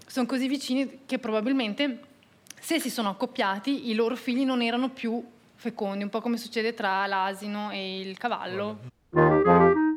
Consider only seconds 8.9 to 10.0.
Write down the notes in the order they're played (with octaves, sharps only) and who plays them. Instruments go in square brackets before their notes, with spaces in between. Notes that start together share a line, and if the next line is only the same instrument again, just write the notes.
[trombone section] D#2 D#3 [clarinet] F4
[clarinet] G4
[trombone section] F2 F3 [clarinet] G#4
[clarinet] G4
D#4